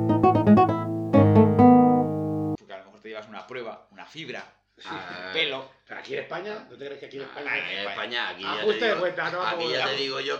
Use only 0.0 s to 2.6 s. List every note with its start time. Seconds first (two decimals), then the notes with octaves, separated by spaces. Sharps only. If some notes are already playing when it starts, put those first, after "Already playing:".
Already playing: A2 E3
0.09 D#4
0.23 F#4
0.35 D#4
0.47 G#3
0.57 F#4
0.69 E4
1.13 G#2 C#4
1.17 D#3
1.35 A3
1.59 B3